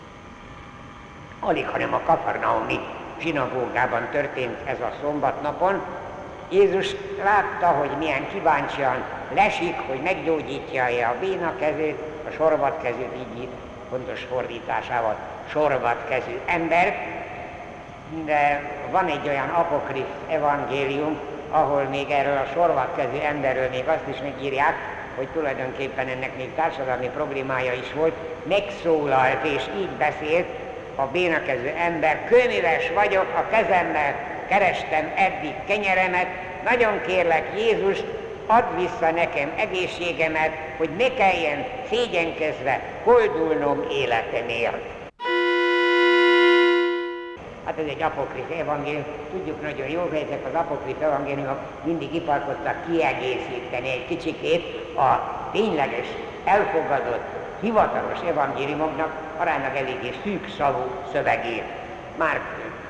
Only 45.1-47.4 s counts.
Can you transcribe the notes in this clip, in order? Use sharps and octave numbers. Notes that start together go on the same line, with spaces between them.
F4 B4